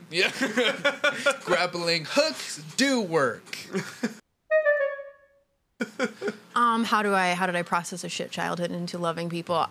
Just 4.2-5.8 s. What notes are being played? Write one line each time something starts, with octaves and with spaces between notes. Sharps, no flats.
D#5
D5
C#5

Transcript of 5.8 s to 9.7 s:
Um, how do I how did I process a shit childhood into loving people?